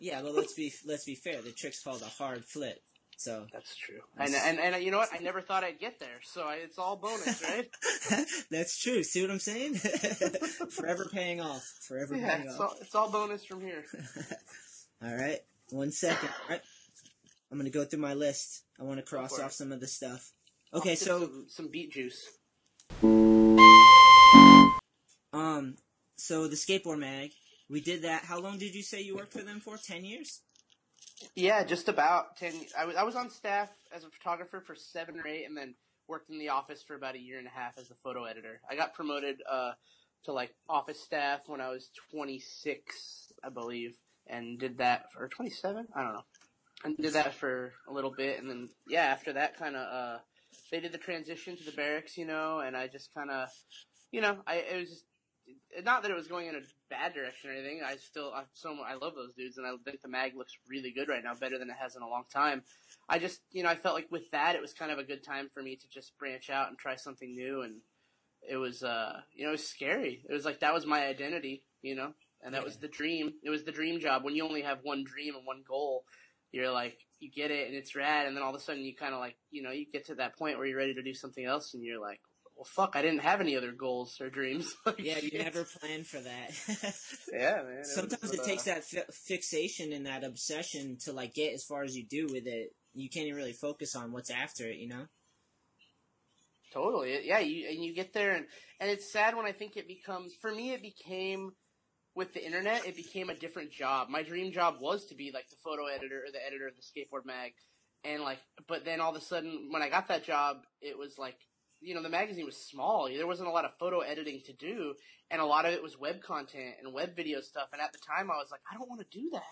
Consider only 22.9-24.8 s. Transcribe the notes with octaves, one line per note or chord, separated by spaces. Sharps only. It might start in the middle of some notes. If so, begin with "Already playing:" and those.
A2
C6
F#1